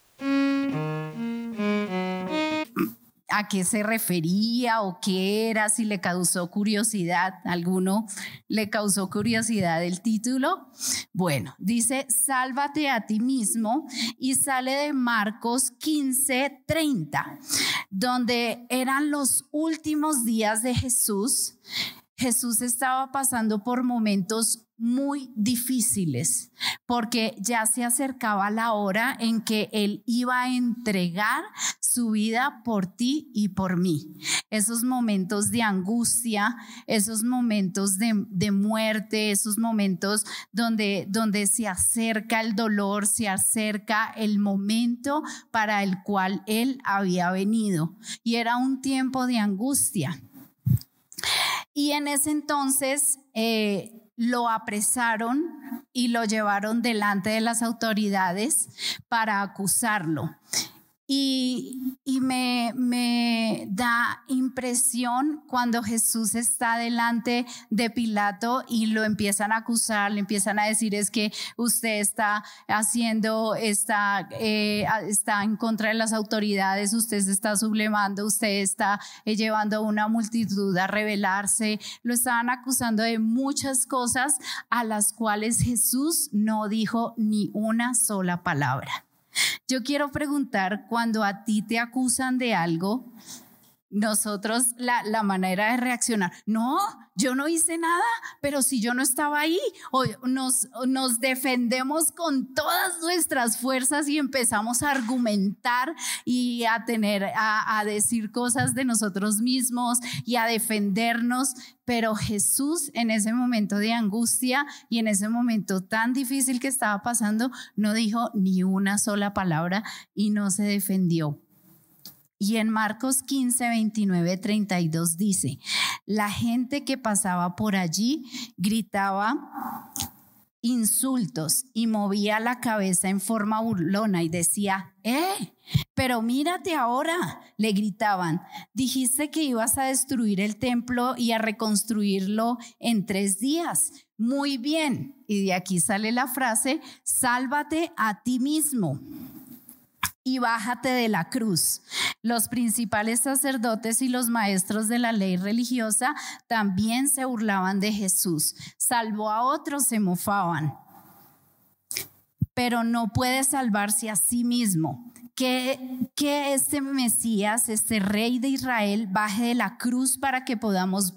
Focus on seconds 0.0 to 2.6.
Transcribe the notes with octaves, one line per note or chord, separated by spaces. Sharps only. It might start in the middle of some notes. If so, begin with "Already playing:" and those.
C#4
D#3
A#3
G#3
F#3
D#4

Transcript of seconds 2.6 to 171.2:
a qué se refería o qué era, si le causó curiosidad, alguno le causó curiosidad el título. Bueno, dice, sálvate a ti mismo y sale de Marcos 15, 30, donde eran los últimos días de Jesús. Jesús estaba pasando por momentos muy difíciles porque ya se acercaba la hora en que Él iba a entregar su vida por ti y por mí. Esos momentos de angustia, esos momentos de, muerte, esos momentos donde, donde se acerca el dolor, se acerca el momento para el cual Él había venido. Y era un tiempo de angustia. Y en ese entonces... Eh, lo apresaron y lo llevaron delante de las autoridades para acusarlo. Y, me, me, da impresión cuando Jesús está delante de Pilato y lo empiezan a acusar, le empiezan a decir es que usted está haciendo, está, eh, está en contra de las autoridades, usted se está sublemando, usted está eh, llevando a una multitud a rebelarse. Lo estaban acusando de muchas cosas a las cuales Jesús no dijo ni una sola palabra. Yo quiero preguntar, cuando a ti te acusan de algo, nosotros la, manera de reaccionar, no, yo no hice nada, pero si yo no estaba ahí, o nos, defendemos con todas nuestras fuerzas y empezamos a argumentar y a tener, a decir cosas de nosotros mismos y a defendernos, pero Jesús en ese momento de angustia y en ese momento tan difícil que estaba pasando, no dijo ni una sola palabra y no se defendió y en Marcos 15, 29, 32 dice, la gente que pasaba por allí gritaba insultos y movía la cabeza en forma burlona y decía, ¡eh! Pero mírate ahora, le gritaban, dijiste que ibas a destruir el templo y a reconstruirlo en tres días. Muy bien. Y de aquí sale la frase, sálvate a ti mismo y bájate de la cruz. Los principales sacerdotes y los maestros de la ley religiosa también se burlaban de Jesús. Salvó a otros, se mofaban. Pero no puede salvarse a sí mismo. Que, que este Mesías, este rey de Israel, baje de la cruz para que podamos